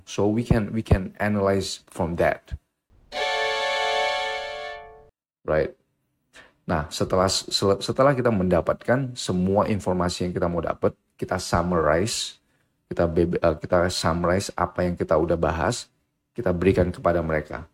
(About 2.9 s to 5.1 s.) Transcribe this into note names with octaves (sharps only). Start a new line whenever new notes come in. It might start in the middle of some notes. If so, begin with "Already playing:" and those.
A4 C#5 D5 F5 F#5